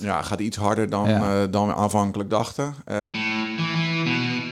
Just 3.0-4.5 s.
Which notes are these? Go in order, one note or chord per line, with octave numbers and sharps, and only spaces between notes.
A2
E3
E3
B2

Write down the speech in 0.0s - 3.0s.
Ja, gaat iets harder dan, Ja. eh, dan we aanvankelijk dachten.